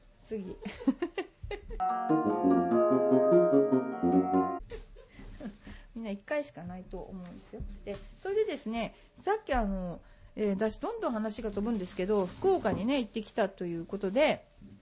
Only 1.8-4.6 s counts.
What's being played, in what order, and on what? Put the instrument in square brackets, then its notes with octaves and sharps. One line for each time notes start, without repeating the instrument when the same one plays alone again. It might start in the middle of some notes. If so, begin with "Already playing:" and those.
Already playing: [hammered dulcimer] F#3
A#3
[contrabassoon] D#3 [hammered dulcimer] F4
[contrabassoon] G#2
[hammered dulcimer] F3
[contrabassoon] F#2
[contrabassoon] F2 [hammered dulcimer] A#3
[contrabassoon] A#2 [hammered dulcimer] G#3
[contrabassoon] C3 [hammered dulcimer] G#3
[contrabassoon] C3 [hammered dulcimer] D#4
[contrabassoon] F3 [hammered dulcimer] A#4
[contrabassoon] C#3 [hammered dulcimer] A#3
[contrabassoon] C3 [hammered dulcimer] A#4
[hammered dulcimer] F#3
[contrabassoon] F2
[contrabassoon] F#2 [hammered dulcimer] F#3
[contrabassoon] F#2 [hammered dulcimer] F4